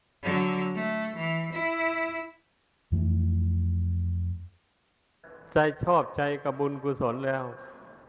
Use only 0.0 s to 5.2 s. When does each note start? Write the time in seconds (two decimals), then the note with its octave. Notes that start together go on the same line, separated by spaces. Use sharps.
0.23 D3 F#3
0.75 A3
1.16 E3
1.53 E4
2.92 F2 E3 A3